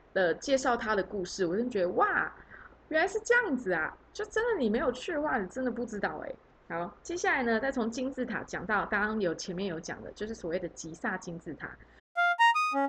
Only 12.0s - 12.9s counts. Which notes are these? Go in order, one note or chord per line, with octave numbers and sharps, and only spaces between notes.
F5
A#5
D#6
C#4